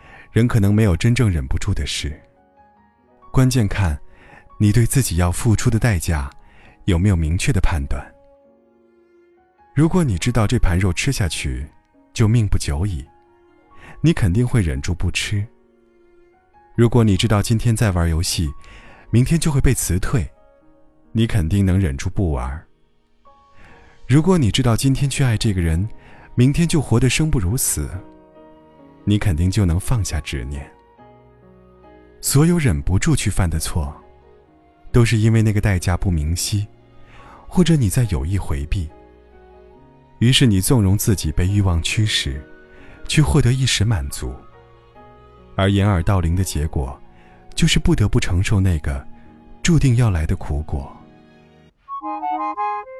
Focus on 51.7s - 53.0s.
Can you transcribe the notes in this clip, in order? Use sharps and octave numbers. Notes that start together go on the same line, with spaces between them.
C#6
D#4 G#5 C6
F#5 A5
D#4
G#5 C6
G#4 G#5 C6
C5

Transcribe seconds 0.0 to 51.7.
人可能没有真正忍不住的事。关键看，你对自己要付出的代价，有没有明确的判断。如果你知道这盘肉吃下去就命不久矣，你肯定会忍住不吃。如果你知道今天在玩游戏，明天就会被辞退，你肯定能忍住不玩。如果你知道今天去爱这个人，明天就活得生不如死，你肯定就能放下执念。所有忍不住去犯的错，都是因为那个代价不明晰，或者你在有意回避。于是你纵容自己被欲望驱使，去获得一时满足，而掩耳盗铃的结果，就是不得不承受那个注定要来的苦果。